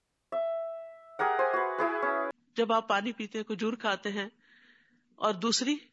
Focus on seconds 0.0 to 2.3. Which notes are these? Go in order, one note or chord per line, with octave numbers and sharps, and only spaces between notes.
E5
G4 G#4 A#4 F#5
C5 G#5
F#4 B4
E4 G#4 B4
C#4